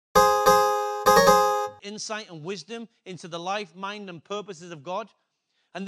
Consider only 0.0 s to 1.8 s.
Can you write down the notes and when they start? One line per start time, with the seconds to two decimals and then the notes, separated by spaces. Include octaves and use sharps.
0.16 G#4 C5
0.46 G#4 C5
1.06 G#4 C5
1.16 A#4 C#5
1.27 G#4 C5